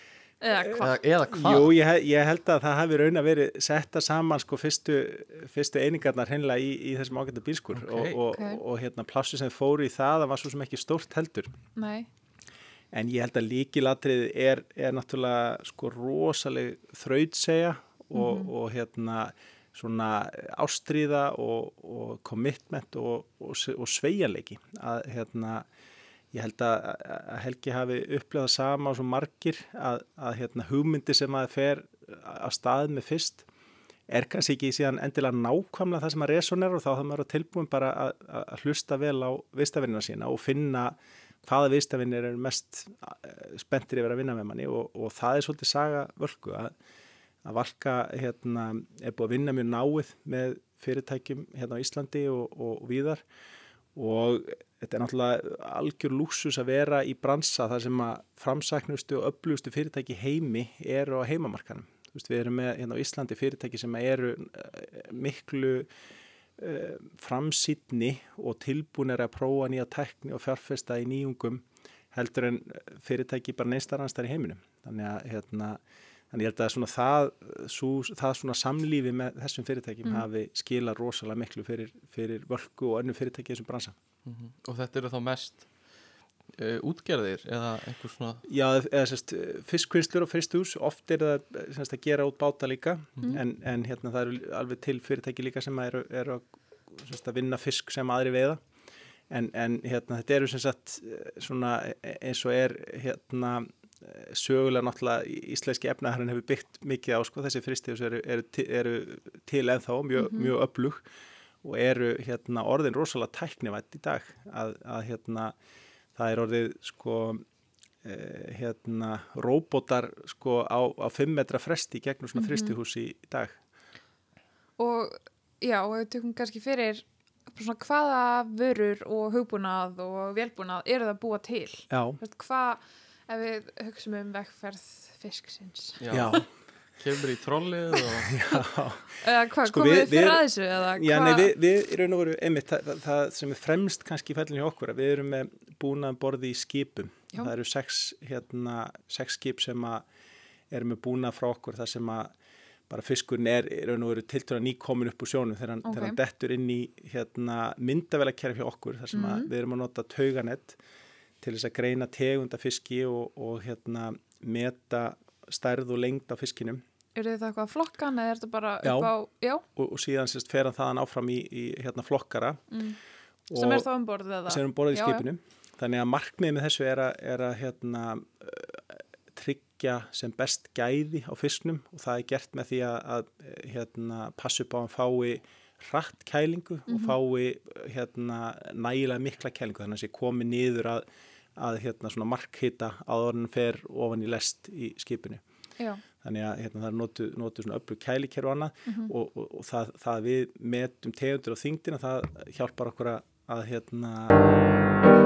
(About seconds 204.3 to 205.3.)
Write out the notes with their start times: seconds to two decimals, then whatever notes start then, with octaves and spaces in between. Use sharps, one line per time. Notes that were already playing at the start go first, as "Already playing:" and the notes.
Already playing: G1 G2 D#3
205.03 D#3 G3 B3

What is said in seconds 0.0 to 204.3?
eða hvað eða, hvað Jú, ég, ég held að það hafi raun að verið setta saman sko fyrstu, fyrstu einingarnar hennilega í, í þessum ágæta bílskur Ok. og, og, Ok. og, hérna plássu sem fóru í það, það var svo sem ekki stórt heldur. Nei, En ég held að líkilatrið er, er náttúrulega sko rosaleg þrautsegja og, og hérna svona ástríða og, og commitment og, og, og sveigjanleiki. Að hérna ég held að, að Helgi hafi upplegað sama og svo margir að, að hérna hugmyndi sem að fer að stað með fyrst er kannski ekki síðan endilega nákvæmlega það sem að resonera og þá það maður að tilbúin bara að, að hlusta vel á vistavinnina sína og finna hvaða vistavinnir eru mest eh, spenntir yfir að vinna með manni og, og það er svolítið saga völku að, að Valka hérna, er búið að vinna mjög náið með fyrirtækjum hérna á Íslandi og, og, og víðar og þetta er náttúrulega algjör lúksus að vera í bransa þar sem að framsæknustu og öflugustu fyrirtæki heimi eru á heimamarkanum. Veist, við erum með hérna á Íslandi fyrirtæki sem eru eh, miklu framsýtni og tilbúinir að prófa nýja tekni og fjárfesta í nýjungum heldur en fyrirtæki bara neistarannstæðar í heiminum. Þannig að hérna, þannig ég held að svona það, sú, það svona samlífi með þessum fyrirtækjum hafi skilað rosalega miklu fyrir, fyrir völku og önnu fyrirtæki þessum bransa. Mhm. og þetta eru þá mest útgerðir eða einhver svona Já, eða sérst, fiskvinnslur og fristús, oft er það sérst, að gera út báta líka, en, en hérna það eru alveg til fyrirtæki líka sem eru, eru að, sérst, að vinna fisk sem aðri veiða, en, en hérna þetta eru sagt svona eins og er hérna sögulega náttúrulega íslenski efnaðarinn hefur byggt mikið á sko, þessi fristús eru, eru, eru til ennþá mjög, mjög öflug og eru hérna orðin rosalega tæknivætt í dag að, að hérna það er orðið sko eh, hérna róbótar sko á, á 5 metra fresti gegnum svona fristihús í, dag. Og já, og við tökum kannski fyrir svona hvaða vörur og hugbúnað og vélbúnað eru það að búa til? Já, hvað, ef við hugsaum um vegferð fisksins? Já, kemur í trollið og hvað, Sko, komum við- við fyrir að þessu eða Já, nei, við, við í raun og veru, einmitt, það, það, sem er fremst kannski í hjá okkur, að við erum með búin að borði í skipum. Já. Það eru sex, hérna, sex skip sem að erum með búna frá okkur, það sem að bara fiskurinn er í raun og veru tiltöra nýkomin upp úr sjónum þegar hann, Ok. þegar hann dettur inn í hérna, myndavelakerfi hjá okkur, þar sem Mhm. að við erum að nota tauganett til þess að greina tegunda fiski og, og hérna, meta stærð og lengd á fiskinum þið það eitthvað flokkan eða er þetta bara Já. upp á já, og, og síðan sérst fer hann þaðan áfram í, í hérna, flokkara mm. sem er þá um borðið eða sem er um borðið í Já, já. skipinu þannig að markmiðið með þessu er að, er að hérna, uh, tryggja sem best gæði á fisknum og það er gert með því að, að hérna, passa upp á að hann fái hratt kælingu og Mhm. fái hérna, nægilega mikla kælingu þannig að sé komið niður að, að hérna, svona markhita að orðin fer ofan í lest í skipinu já, þannig að hérna, það er notu, notu svona öllu kælikerf og annað Mhm. og, og, og það, það við metum tegundur og þingdina það hjálpar okkur að, hérna,